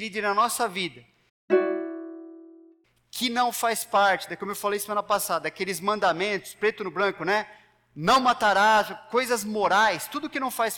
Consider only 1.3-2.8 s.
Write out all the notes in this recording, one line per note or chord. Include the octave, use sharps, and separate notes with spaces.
E4 F#4 D5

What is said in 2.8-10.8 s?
que não faz parte, da, como eu falei semana passada, daqueles mandamentos, preto no branco, né? Não matarás, coisas morais, tudo que não faz